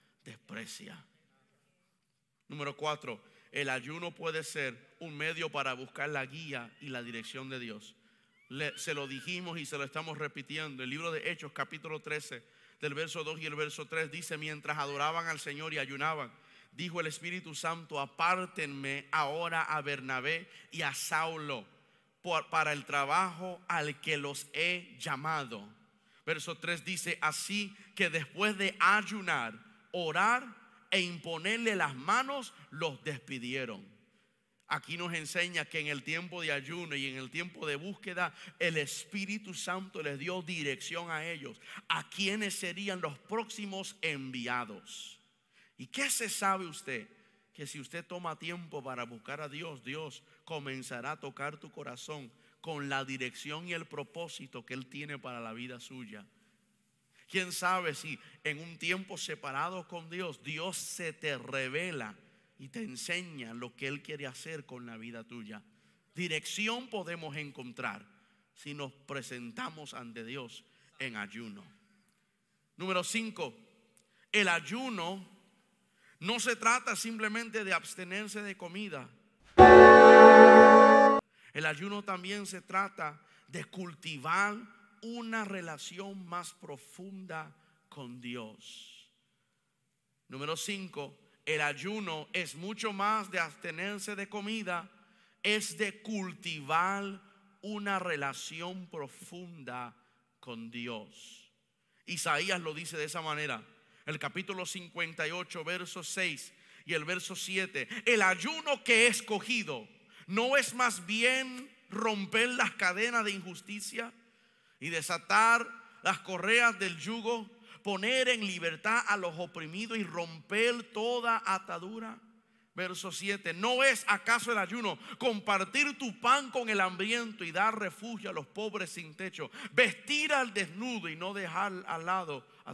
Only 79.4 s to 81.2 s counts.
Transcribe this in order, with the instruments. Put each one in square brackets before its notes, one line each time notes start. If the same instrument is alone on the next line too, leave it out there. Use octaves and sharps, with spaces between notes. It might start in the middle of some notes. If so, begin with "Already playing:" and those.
[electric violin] A3 [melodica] C#4 C#5 D5 [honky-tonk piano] F#4 [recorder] B4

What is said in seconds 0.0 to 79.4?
desprecia. Número cuatro, el ayuno puede ser un medio para buscar la guía y la dirección de Dios. se lo dijimos y se lo estamos repitiendo. El libro de Hechos, capítulo 13, del verso 2 y el verso 3, dice, mientras adoraban al Señor y ayunaban, dijo el Espíritu Santo, apártenme ahora a Bernabé y a Saulo para el trabajo al que los he llamado. Verso 3 dice, así que después de ayunar, orar e imponerle las manos, los despidieron. Aquí nos enseña que en el tiempo de ayuno y en el tiempo de búsqueda, el Espíritu Santo les dio dirección a ellos, a quienes serían los próximos enviados. ¿Y qué se sabe usted? Que si usted toma tiempo para buscar a Dios, Dios comenzará a tocar tu corazón con la dirección y el propósito que Él tiene para la vida suya. ¿Quién sabe si en un tiempo separado con Dios, Dios se te revela y te enseña lo que Él quiere hacer con la vida tuya? Dirección podemos encontrar si nos presentamos ante Dios en ayuno. Número 5. El ayuno no se trata simplemente de abstenerse de comida.